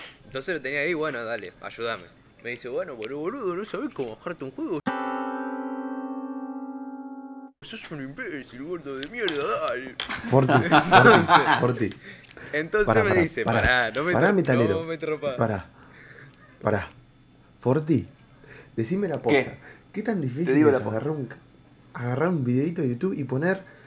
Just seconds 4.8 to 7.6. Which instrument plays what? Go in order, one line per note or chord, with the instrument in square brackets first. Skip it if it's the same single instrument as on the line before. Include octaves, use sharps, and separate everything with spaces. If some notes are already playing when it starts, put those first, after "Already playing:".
[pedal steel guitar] C4 C#4 G4 A4 B4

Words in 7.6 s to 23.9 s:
Sos un imbécil, gordo de mierda, dale. Forti, Forti, Forti. Entonces Pará, me pará, dice, pará. pará, no me, Pará, metalero. no me tropas. Pará. Pará. Forti, decime la posta. ¿Qué? ¿Qué, tan difícil Te digo es agarrar un, agarrar un videito de YouTube y poner